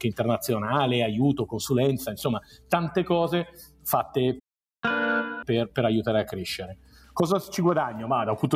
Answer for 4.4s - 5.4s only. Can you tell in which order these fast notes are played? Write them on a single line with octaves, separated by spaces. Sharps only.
A#3 B4 D4